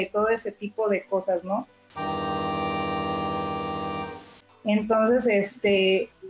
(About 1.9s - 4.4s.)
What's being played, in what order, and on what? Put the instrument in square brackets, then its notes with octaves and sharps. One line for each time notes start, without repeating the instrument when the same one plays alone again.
[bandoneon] E2 G2 D#3 G5 A#5 D6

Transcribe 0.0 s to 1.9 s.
y todo ese tipo de cosas, ¿no?